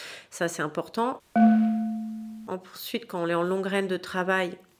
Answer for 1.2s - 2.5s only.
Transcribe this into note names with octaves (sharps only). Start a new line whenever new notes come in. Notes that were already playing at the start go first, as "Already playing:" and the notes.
A3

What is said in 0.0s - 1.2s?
ça c'est important.